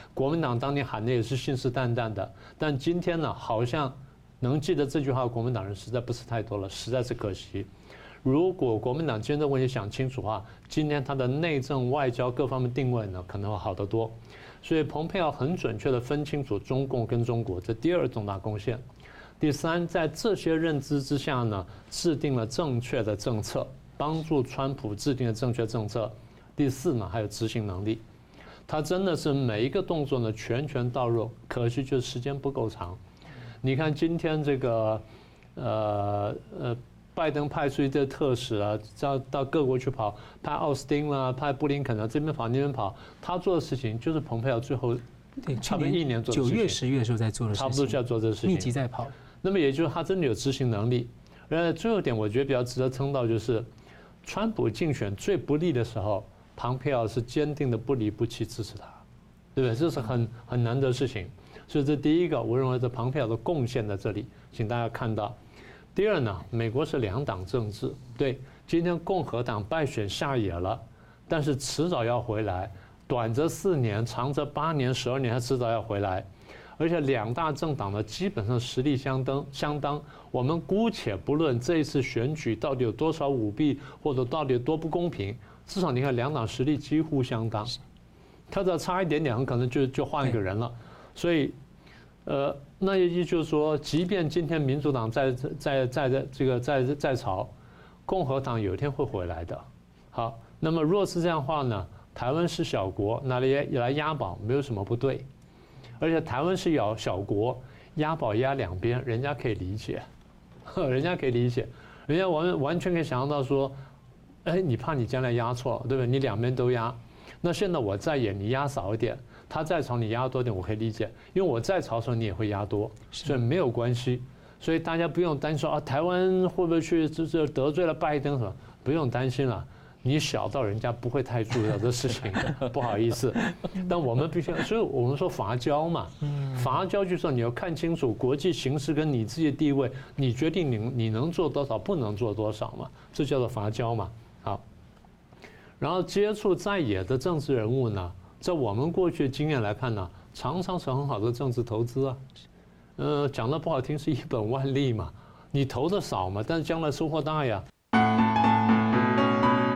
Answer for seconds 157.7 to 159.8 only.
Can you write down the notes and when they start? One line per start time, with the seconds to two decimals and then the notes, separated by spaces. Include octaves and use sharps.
157.93 A2 F#5
158.18 A2 A5
158.36 G#5
158.44 A2 A5
158.69 A2
158.93 B2
159.18 C#4
159.43 B2 B5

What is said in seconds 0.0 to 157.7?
国民党当年喊的也是信誓旦旦的，但今天呢，好像能记得这句话的国民党人实在不是太多了，实在是可惜。如果国民党真的问题想清楚的话，今天他的内政、外交各方面定位呢，可能会好得多。所以，蓬佩奥很准确地分清楚中共跟中国，这第二重大贡献。第三，在这些认知之下呢，制定了正确的政策，帮助川普制定了正确政策。第四呢，还有执行能力，他真的是每一个动作呢拳拳到肉，可惜就是时间不够长。你看今天这个，呃呃，拜登派出一堆特使啊，到到各国去跑，派奥斯汀啦，派布林肯啊，这边跑那边跑，他做的事情就是蓬佩奥最后差不多一年做九月十月的时候在做的事情，差不多就要做这个事情，密集在跑。那么也就是他真的有执行能力。呃，最后一点我觉得比较值得称道就是，川普竞选最不利的时候。庞佩奥是坚定的不离不弃支持他，对不对？这是很很难得的事情。所以这第一个，我认为这庞佩奥的贡献在这里，请大家看到。第二呢，美国是两党政治，对，今天共和党败选下野了，但是迟早要回来，短则四年，长则八年、十二年，他迟早要回来。而且两大政党呢，基本上实力相当相当。我们姑且不论这一次选举到底有多少舞弊，或者到底有多不公平。至少你看，两党实力几乎相当，他只要差一点点，可能就就换一个人了。所以，呃，那也就是说，即便今天民主党在在在在这个在在朝，共和党有一天会回来的。好，那么若是这样的话呢，台湾是小国，那里也来押宝没有什么不对。而且台湾是小小国，押宝押两边，人家可以理解，人家可以理解，人家完完全可以想象到说。哎，你怕你将来押错，对不对？你两边都押，那现在我在演，你押少一点；他在朝，你押多点，我可以理解，因为我在朝的时候，你也会押多，所以没有关系。所以大家不用担心说啊，台湾会不会去就是得罪了拜登什么？不用担心了，你小到人家不会太注意到这事情，不好意思。但我们必须，所以我们说伐交嘛，伐交就是说你要看清楚国际形势跟你自己的地位，你决定你你能做多少，不能做多少嘛，这叫做伐交嘛。好，然后接触在野的政治人物呢，在我们过去的经验来看呢，常常是很好的政治投资啊。呃，讲的不好听是一本万利嘛，你投的少嘛，但是将来收获大呀。